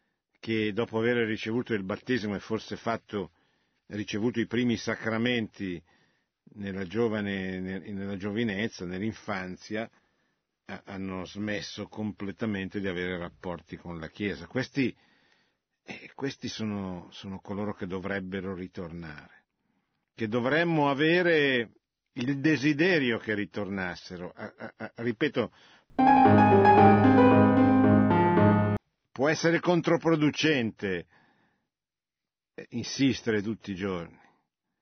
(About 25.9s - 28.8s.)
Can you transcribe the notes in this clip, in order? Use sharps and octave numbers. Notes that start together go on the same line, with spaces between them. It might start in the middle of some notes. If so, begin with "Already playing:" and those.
C4 G5
G#5
G5
G#2
G#5
G3
G#5
G#2 G5
C4
B4
G#2
C4
G#2
F3
G#2